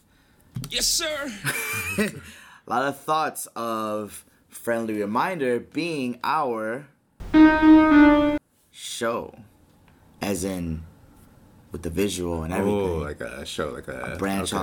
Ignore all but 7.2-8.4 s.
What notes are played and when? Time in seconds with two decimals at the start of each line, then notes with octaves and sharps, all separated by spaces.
7.34 D#4
7.63 D#4
7.91 D4